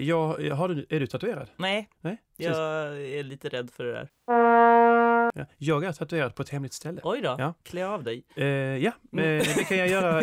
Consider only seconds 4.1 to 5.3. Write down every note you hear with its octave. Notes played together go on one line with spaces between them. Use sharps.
A#3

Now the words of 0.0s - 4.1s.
Jag, har du, är du tatuerad? Nej, Nej? jag är lite rädd för det där.